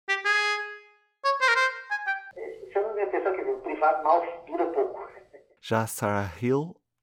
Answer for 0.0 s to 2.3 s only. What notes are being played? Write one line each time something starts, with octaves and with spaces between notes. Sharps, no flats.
G4
G#4
C#5
C5
A#4
C5
G#5
G5